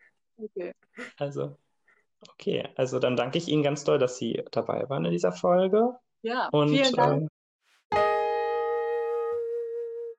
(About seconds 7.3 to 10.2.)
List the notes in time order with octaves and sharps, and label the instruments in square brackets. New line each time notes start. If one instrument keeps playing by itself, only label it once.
[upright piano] G#4 D#5 [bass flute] A#4